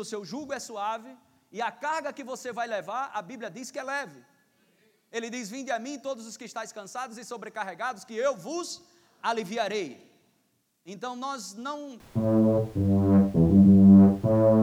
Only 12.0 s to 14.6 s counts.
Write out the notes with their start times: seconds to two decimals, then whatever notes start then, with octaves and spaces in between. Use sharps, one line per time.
12.15 A2
12.75 G2
13.34 E2
13.49 G2
13.64 G2
14.23 A2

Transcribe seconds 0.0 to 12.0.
seu jugo é suave e a carga que você vai levar, a Bíblia diz que é leve. Ele diz: Vinde a mim, todos os que estáis cansados e sobrecarregados, que eu vos aliviarei. Então nós não,